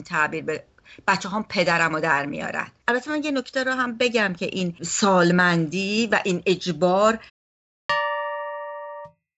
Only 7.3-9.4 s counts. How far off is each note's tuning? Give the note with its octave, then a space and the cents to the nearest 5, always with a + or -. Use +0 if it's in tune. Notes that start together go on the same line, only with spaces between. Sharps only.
D5 -10 A#5 +0 D6 -30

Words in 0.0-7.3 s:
تعبیر به بچه هم پدرم رو در میارن. البته من یه نکته رو هم بگم که این سالمندی و این اجبار